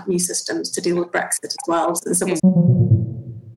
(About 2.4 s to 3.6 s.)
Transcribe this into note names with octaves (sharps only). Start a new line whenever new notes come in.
F#3
F3
B2
A#2
A2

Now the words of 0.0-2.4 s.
up new systems to deal with Brexit as well. So the civil hmm.